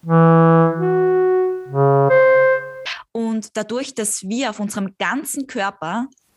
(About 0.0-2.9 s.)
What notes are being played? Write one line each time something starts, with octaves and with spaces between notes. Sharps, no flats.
E3
F#4
C#3
C5